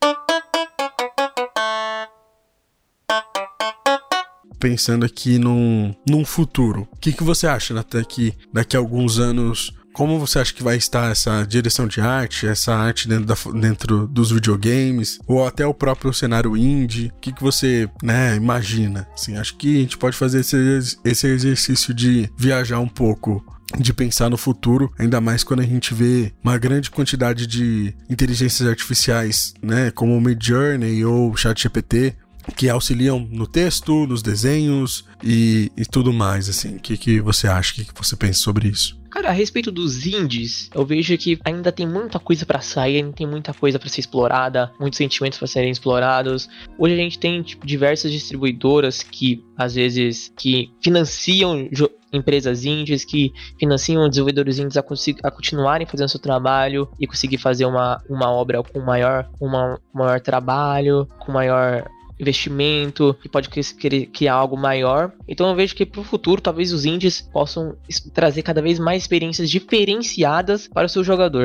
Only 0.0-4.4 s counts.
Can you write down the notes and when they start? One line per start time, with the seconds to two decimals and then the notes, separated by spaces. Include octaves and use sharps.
0.02 D4
0.29 E4
0.54 E4
0.79 C#4
0.99 B3
1.18 C#4
1.37 B3
1.56 A3
3.10 A3
3.35 G3
3.60 A3
3.86 C#4
4.12 F#4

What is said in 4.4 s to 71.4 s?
pensando aqui num, num futuro. O que, que você acha até que daqui a alguns anos como você acha que vai estar essa direção de arte, essa arte dentro, da, dentro dos videogames, ou até o próprio cenário indie? O que, que você né, imagina? Assim, acho que a gente pode fazer esse, esse exercício de viajar um pouco de pensar no futuro, ainda mais quando a gente vê uma grande quantidade de inteligências artificiais, né, como o Midjourney ou o ChatGPT, que auxiliam no texto, nos desenhos e, e tudo mais, assim. O que, que você acha? O que, que você pensa sobre isso? Cara, a respeito dos indies, eu vejo que ainda tem muita coisa para sair, ainda tem muita coisa para ser explorada, muitos sentimentos para serem explorados. Hoje a gente tem tipo, diversas distribuidoras que às vezes que financiam empresas indies que financiam desenvolvedores indies a, a, continuarem fazendo seu trabalho e conseguir fazer uma, uma obra com maior, uma, maior trabalho, com maior investimento, que pode querer criar algo maior. Então eu vejo que para o futuro, talvez os indies possam trazer cada vez mais experiências diferenciadas para o seu jogador.